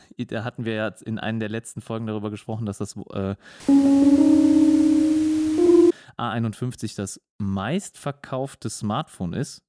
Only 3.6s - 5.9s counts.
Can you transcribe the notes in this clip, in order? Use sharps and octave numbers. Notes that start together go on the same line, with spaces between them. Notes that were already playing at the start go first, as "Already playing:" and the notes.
C#4
C#4
D4
D#4
F4
E4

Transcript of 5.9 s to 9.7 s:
A51 das meistverkaufte Smartphone ist.